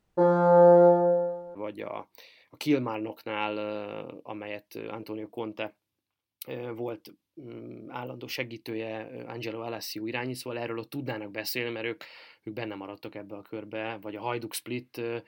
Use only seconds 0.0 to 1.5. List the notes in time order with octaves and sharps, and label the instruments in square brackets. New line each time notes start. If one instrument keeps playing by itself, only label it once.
[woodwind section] F3